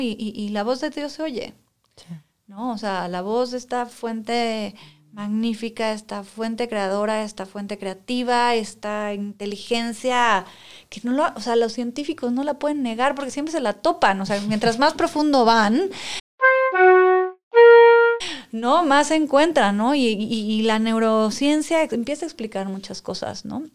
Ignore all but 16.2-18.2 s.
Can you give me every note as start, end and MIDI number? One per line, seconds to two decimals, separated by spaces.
16.42 16.66 72
16.73 17.26 66
17.55 18.12 70